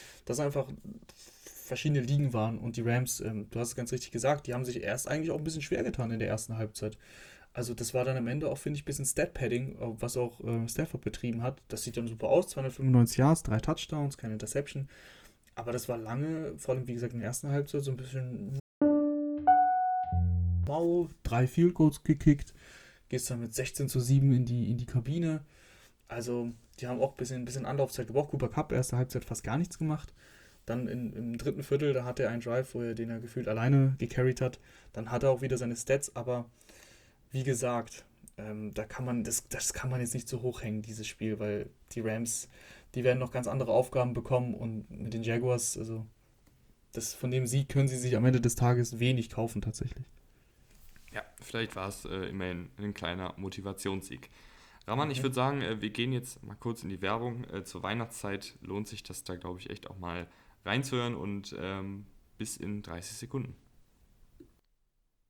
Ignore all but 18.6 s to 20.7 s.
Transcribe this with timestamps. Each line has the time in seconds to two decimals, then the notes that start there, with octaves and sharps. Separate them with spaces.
18.82 D4
19.47 F#5
20.12 F2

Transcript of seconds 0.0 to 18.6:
das einfach verschiedene Ligen waren und die Rams, ähm, du hast es ganz richtig gesagt, die haben sich erst eigentlich auch ein bisschen schwer getan in der ersten Halbzeit. Also das war dann am Ende auch, finde ich, ein bisschen Stat-Padding, was auch äh, Stafford betrieben hat. Das sieht dann super aus, 295 Yards, drei Touchdowns, keine Interception. Aber das war lange, vor allem wie gesagt in der ersten Halbzeit, so ein bisschen